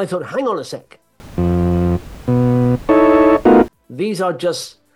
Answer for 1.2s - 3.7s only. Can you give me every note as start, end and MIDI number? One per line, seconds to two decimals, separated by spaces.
1.38 1.96 41
2.28 2.75 47
2.89 3.36 63
2.89 3.36 64
2.89 3.36 69
2.89 3.36 73
3.45 3.62 57
3.45 3.62 59
3.45 3.62 63
3.45 3.62 65
3.45 3.62 66
3.45 3.62 70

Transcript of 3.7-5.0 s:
These are just